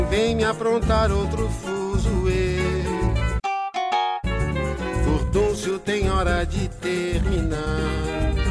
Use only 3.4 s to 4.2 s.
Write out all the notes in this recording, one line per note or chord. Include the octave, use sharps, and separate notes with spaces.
G4 D6
F4 F#4
F#4 A#4 D#5 G#5